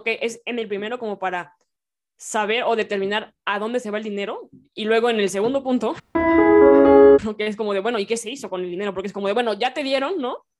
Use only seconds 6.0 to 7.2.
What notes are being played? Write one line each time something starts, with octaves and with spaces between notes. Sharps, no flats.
E4
G#4
C#4
G#4